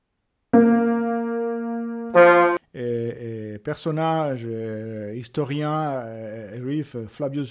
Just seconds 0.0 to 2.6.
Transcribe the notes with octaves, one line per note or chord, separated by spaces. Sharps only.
A#3
F3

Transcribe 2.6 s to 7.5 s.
personnages historiens Flavius